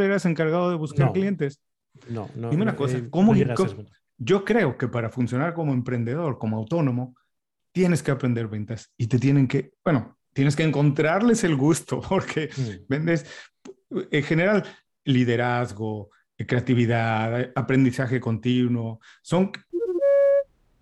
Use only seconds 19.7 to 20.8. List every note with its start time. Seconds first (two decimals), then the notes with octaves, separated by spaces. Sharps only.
19.73 F4
19.79 A#4
19.86 F#4
19.93 F4
20.00 C#5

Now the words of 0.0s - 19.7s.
¿Eras encargado de buscar clientes? No, no. Dime una cosa, eh, ¿cómo, yo creo que para funcionar como emprendedor, como autónomo, tienes que aprender ventas y te tienen que, bueno, tienes que encontrarles el gusto porque mm. vendes, en general, liderazgo, creatividad, aprendizaje continuo, son